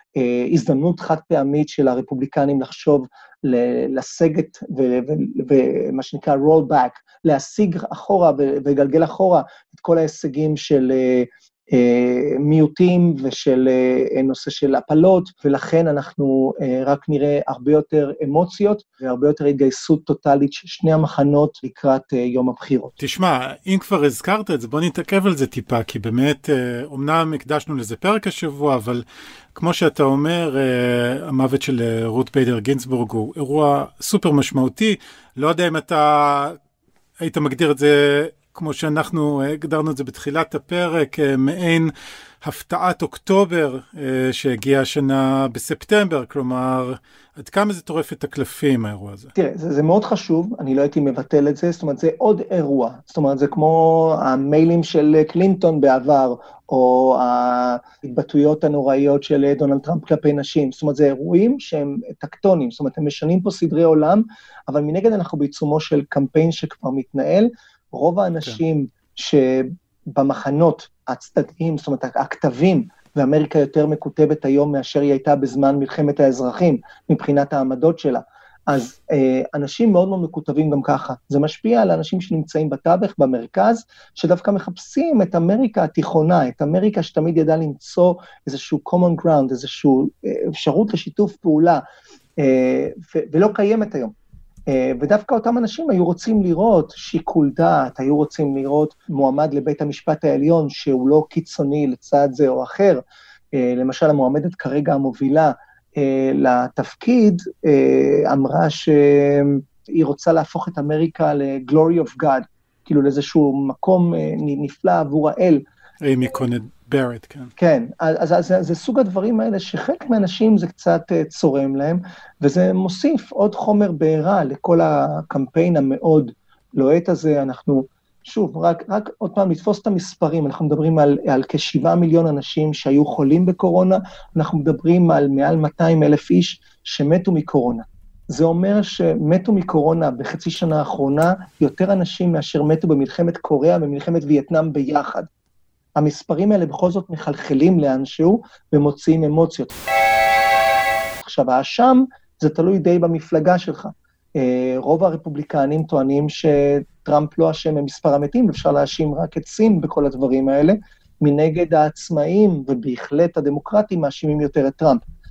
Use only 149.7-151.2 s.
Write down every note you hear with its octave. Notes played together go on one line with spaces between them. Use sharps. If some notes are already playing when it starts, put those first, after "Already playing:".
C#5 E5 G5